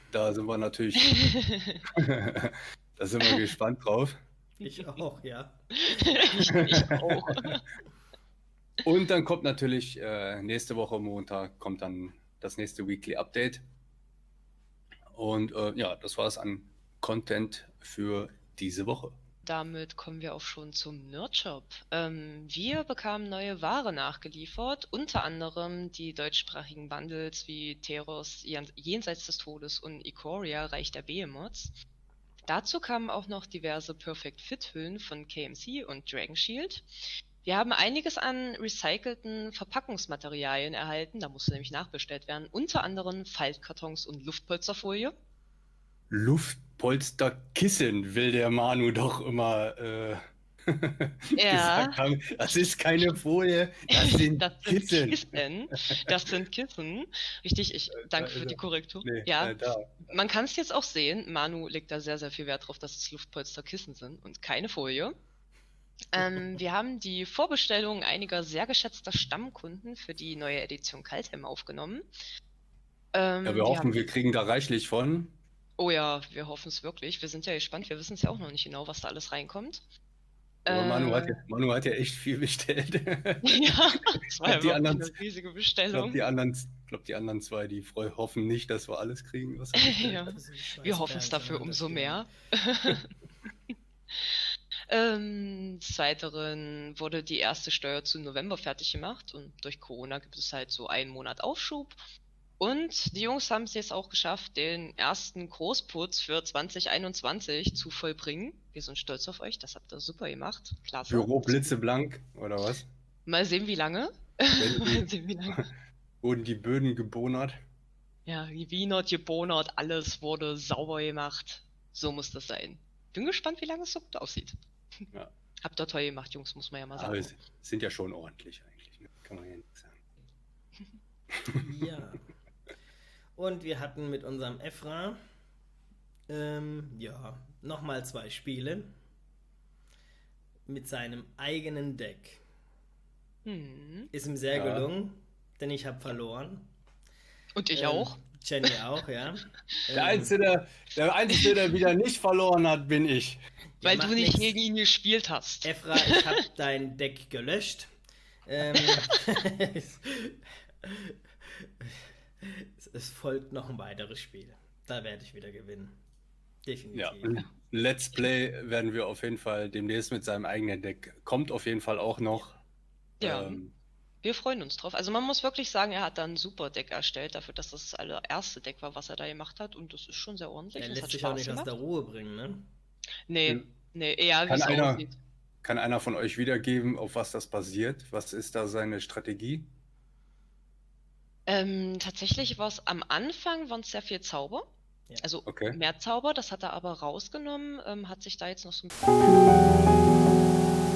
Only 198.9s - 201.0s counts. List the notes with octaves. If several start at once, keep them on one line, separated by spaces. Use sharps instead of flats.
G5
B2 G#4 G#5
G4 G5
F#3
G4 G5
E2 F#4 F#5
E2
B2 G#4 G#5
E2
F#3 F#4 F#5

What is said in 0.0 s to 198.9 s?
Da sind wir natürlich. da sind wir gespannt drauf. Ich auch, ja. ich, ich auch. Und dann kommt natürlich äh, nächste Woche Montag kommt dann das nächste Weekly Update. Und äh, ja, das war es an Content für diese Woche damit kommen wir auch schon zum Nerdshop. Ähm, wir bekamen neue Ware nachgeliefert, unter anderem die deutschsprachigen Bundles wie Teros Jenseits des Todes und Ikoria Reich der Behemoths. Dazu kamen auch noch diverse Perfect Fit Hüllen von KMC und Dragon Shield. Wir haben einiges an recycelten Verpackungsmaterialien erhalten, da musste nämlich nachbestellt werden, unter anderem Faltkartons und Luftpolsterfolie. Luftpolsterkissen will der Manu doch immer äh, ja. haben. Das ist keine Folie, das sind, das sind Kissen. Kissen. Das sind Kissen. Richtig, ich danke für die Korrektur. Nee, ja, äh, man kann es jetzt auch sehen. Manu legt da sehr, sehr viel Wert drauf, dass es Luftpolsterkissen sind und keine Folie. Ähm, wir haben die Vorbestellungen einiger sehr geschätzter Stammkunden für die neue Edition Kaltheim aufgenommen. Ähm, ja, wir hoffen, haben... wir kriegen da reichlich von. Oh ja, wir hoffen es wirklich. Wir sind ja gespannt. Wir wissen es ja auch noch nicht genau, was da alles reinkommt. Aber Manu, hat ja, Manu hat ja echt viel bestellt. ja, das war ja die anderen, eine riesige Bestellung. Ich glaube, die, anderen, glaub, die anderen zwei, die freu, hoffen nicht, dass wir alles kriegen. Was ja. Wir hoffen es dafür umso mehr. ähm, des Weiteren wurde die erste Steuer zu November fertig gemacht und durch Corona gibt es halt so einen Monat Aufschub. Und die Jungs haben es jetzt auch geschafft, den ersten Großputz für 2021 zu vollbringen. Wir sind stolz auf euch, das habt ihr super gemacht. Klasse. Büro blitzeblank, oder was? Mal sehen, wie lange. Mal sehen, wie lange. Wurden die Böden gebonert? Ja, gewienert, gebonert, alles wurde sauber gemacht. So muss das sein. Bin gespannt, wie lange es so gut aussieht. Ja. Habt ihr toll gemacht, Jungs, muss man ja mal sagen. Aber sind ja schon ordentlich eigentlich, ne? kann man ja nicht sagen. ja. Und wir hatten mit unserem Efra ähm, ja, nochmal zwei Spiele mit seinem eigenen Deck. Hm. Ist ihm sehr Ja. gelungen, denn ich habe verloren. Und ich Ähm, auch. Jenny auch, ja. Der Ähm, Einzige, der Einzige, der wieder nicht verloren hat, bin ich. ja, Weil macht du nicht gegen ihn gespielt hast. Efra, ich habe dein Deck gelöscht. Ähm, es, es folgt noch ein weiteres Spiel. Da werde ich wieder gewinnen. Definitiv. Ja, Let's Play werden wir auf jeden Fall demnächst mit seinem eigenen Deck. Kommt auf jeden Fall auch noch. Ja. Ähm, Wir freuen uns drauf. Also man muss wirklich sagen, er hat da ein super Deck erstellt, dafür, dass das das allererste Deck war, was er da gemacht hat. Und das ist schon sehr ordentlich. Er lässt hat sich auch Spaß nicht aus gemacht. der Ruhe bringen, ne? Nee, Hm. nee, eher wie Kann es einer- aussieht. kann einer von euch wiedergeben, auf was das basiert? Was ist da seine Strategie? Ähm, tatsächlich war es am Anfang waren es sehr viel Zauber. Ja. Also Okay. mehr Zauber, das hat er aber rausgenommen, ähm, hat sich da jetzt noch so ein